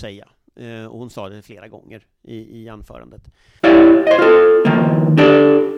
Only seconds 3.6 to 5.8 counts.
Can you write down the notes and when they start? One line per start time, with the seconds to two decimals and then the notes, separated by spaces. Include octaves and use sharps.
3.64 E4 G4 C#5 D5 F5
4.07 C5 D#5
4.19 F4 A4
4.65 D#3 F3 A#3
5.17 D4 G4 A4 D5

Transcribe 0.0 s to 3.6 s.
säga. Eh, och hon sa det flera gånger i, i anförandet.